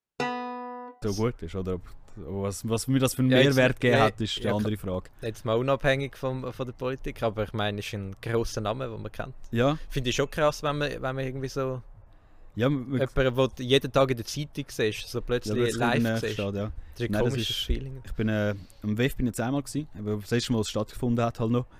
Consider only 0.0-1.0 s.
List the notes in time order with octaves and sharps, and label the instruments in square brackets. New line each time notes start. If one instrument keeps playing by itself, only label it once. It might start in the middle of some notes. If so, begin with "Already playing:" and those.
[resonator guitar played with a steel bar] B3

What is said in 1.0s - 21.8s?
so gut ist oder ob, was, was mir das für einen Ja, jetzt- Mehrwert gegeben hat, ist die ja, andere Frage. Jetzt mal unabhängig vom, von der Politik, aber ich meine, es ist ein grosser Name, den man kennt. Ja, Finde ich schon krass, wenn man, wenn man irgendwie so ja, den du jeden Tag in der Zeitung siehst, so ja, plötzlich der live siehst. steht, ja. Das ist ein Nein, komisches ist- Feeling. Ich bin äh, am WEF bin ich jetzt einmal gewesen, aber das erste Mal, es stattgefunden hat halt noch.